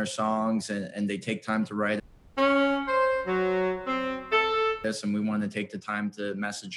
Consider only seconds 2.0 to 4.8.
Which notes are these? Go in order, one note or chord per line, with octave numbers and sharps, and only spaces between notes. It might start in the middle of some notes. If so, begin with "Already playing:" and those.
C#4
C5
F#3
C4
A4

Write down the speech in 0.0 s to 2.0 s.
our songs and, and they take time to write